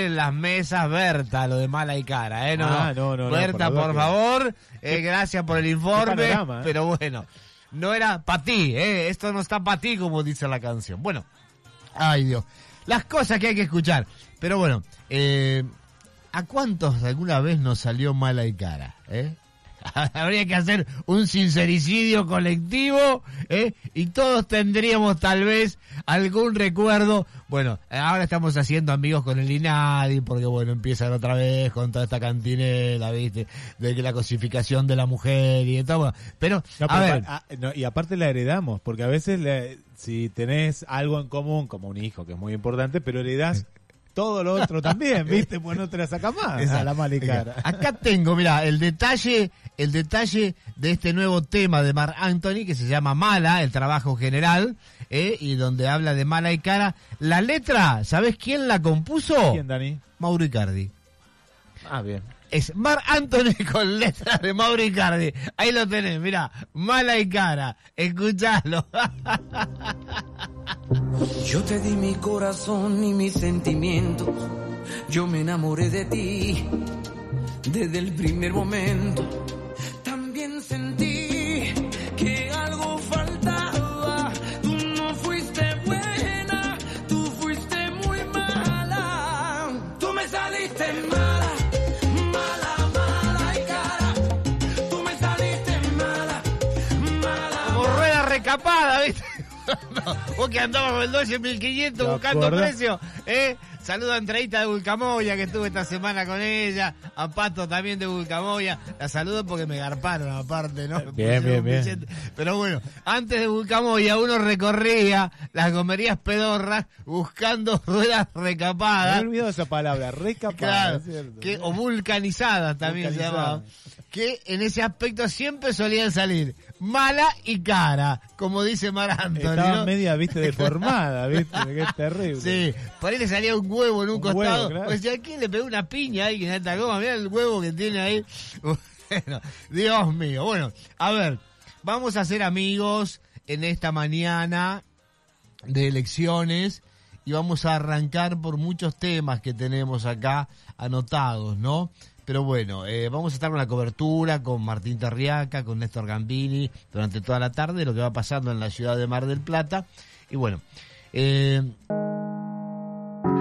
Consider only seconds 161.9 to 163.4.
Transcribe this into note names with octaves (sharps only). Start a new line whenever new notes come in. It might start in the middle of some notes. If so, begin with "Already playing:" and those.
Already playing: D#3 G#3
C#3 F#3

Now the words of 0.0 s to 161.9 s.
en las mesas, Berta, lo de mala y cara, ¿eh? No, Ah, no, no, Berta, por favor, eh, gracias por el informe, panorama, ¿eh? pero bueno, no era para ti, ¿eh? Esto no está para ti, como dice la canción. Bueno, ay Dios, las cosas que hay que escuchar. Pero bueno, eh, ¿a cuántos alguna vez nos salió mala y cara? ¿eh? Habría que hacer un sincericidio colectivo ¿eh? y todos tendríamos tal vez algún recuerdo. Bueno, ahora estamos haciendo amigos con el INADI porque bueno, empiezan otra vez con toda esta cantinela, ¿viste? De que la cosificación de la mujer y todo. Bueno, Pero, No, a pero ver, ah, no, y aparte la heredamos, porque a veces le- si tenés algo en común, como un hijo, que es muy importante, pero heredás todo lo otro también, ¿viste? Pues no te la sacas más a la mala y cara. Acá tengo, mira, el detalle, el detalle de este nuevo tema de Mark Anthony que se llama Mala, el trabajo general, ¿eh? y donde habla de mala y cara. La letra, ¿sabes quién la compuso? ¿Quién, Dani? Mauro Icardi. Ah, bien. Es Mar Anthony con letras de Mauro Icardi. Ahí lo tenés, mira, mala y cara. Escuchalo. Yo te di mi corazón y mis sentimientos. Yo me enamoré de ti desde el primer momento. No, vos que andabas con el Dodge 1500 ¿Te buscando acordás? precio, ¿eh? Saludo a Andreita de Vulcamoya, que estuve esta semana con ella, a Pato también de Vulcamoya. La saludo porque me garparon aparte, ¿no? Me Bien, bien, bien. Pero bueno, antes de Vulcamoya uno recorría las gomerías pedorras buscando ruedas Me recapadas. he olvidado esa palabra, recapada, Claro, que, o vulcanizadas también se llamaban, que en ese aspecto siempre solían salir mala y cara, como dice Mar Anthony, Estaba ¿no? media, viste, deformada, viste, que es terrible. Sí, por ahí le salía un huevo en un, Un costado. huevo, claro. Pues aquí le pegó una piña ahí en esta goma, mira el huevo que tiene ahí. Bueno, Dios mío. Bueno, a ver, vamos a ser amigos en esta mañana de elecciones y vamos a arrancar por muchos temas que tenemos acá anotados, ¿no? Pero bueno, eh, vamos a estar con la cobertura con Martín Terriaca, con Néstor Gambini durante toda la tarde, lo que va pasando en la ciudad de Mar del Plata. Y bueno, eh,